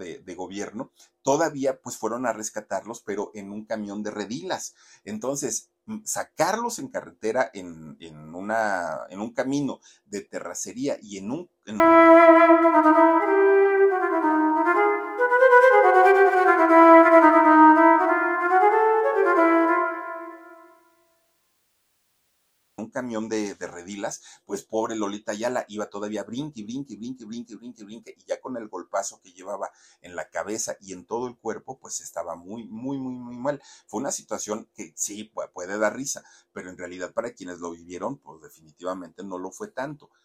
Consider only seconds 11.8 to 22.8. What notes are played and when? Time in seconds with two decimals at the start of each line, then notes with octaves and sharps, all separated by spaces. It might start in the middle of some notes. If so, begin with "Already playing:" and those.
Already playing: E4
12.62 E4
12.72 D#4
12.83 D#4
12.93 E4
13.20 G#4
13.26 G4
13.90 F#4
14.00 F4
14.11 E4
14.21 D#4
14.54 E4
14.64 F4
14.75 G#4
15.18 B4
15.29 B4
15.39 C5
15.50 B4
15.61 C5
15.71 G#4
15.82 F#4
15.93 F#4
16.04 G4
16.14 G4
16.25 F#4
16.30 G4
16.35 F#4
16.46 F4
16.57 E4
16.68 E4
17.04 F4
17.11 E4
17.21 D#4
17.32 E4
17.43 D#4
17.75 E4
17.98 F#4
18.07 F4
18.39 F4
18.49 F#4
18.60 G#4
18.70 A4
19.03 C#5
19.14 G4
19.24 F4
19.35 E4
19.67 F4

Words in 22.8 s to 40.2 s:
un camión de, de, redilas, pues pobre Lolita Yala iba todavía brinque, brinque, brinque, brinque, brinque, brinque, y ya con el golpazo que llevaba en la cabeza y en todo el cuerpo, pues estaba muy, muy, muy, muy mal. Fue una situación que sí puede dar risa, pero en realidad para quienes lo vivieron, pues definitivamente no lo fue tanto.